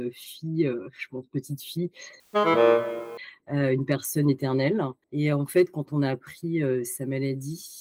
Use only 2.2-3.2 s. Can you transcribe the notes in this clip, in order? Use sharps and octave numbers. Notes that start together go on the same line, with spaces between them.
G#3
E3
A#2